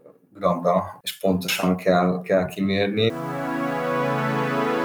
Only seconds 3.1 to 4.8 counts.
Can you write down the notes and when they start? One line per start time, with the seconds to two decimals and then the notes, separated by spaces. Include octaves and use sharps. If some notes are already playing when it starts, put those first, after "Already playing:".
Already playing: C#3 E3 B3 E4
3.26 C#4 C#5
3.58 B3 B4
3.91 A3 A4
4.24 G#4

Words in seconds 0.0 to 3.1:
gramra és pontosan kell, kell kimérni.